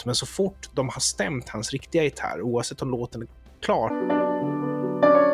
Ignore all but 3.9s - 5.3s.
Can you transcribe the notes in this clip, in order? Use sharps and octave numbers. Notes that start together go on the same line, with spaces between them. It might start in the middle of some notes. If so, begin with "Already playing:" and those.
Already playing: B3 D4 D5
F#3
D4 D5
D4
D3
B3
F#3
C#4 D4 D5
C#5